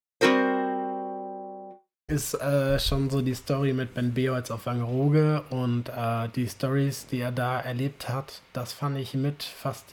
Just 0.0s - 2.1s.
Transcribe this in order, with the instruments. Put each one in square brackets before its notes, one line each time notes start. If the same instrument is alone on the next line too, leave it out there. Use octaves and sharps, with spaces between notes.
[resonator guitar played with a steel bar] G3 C4 F#4 A#4 C5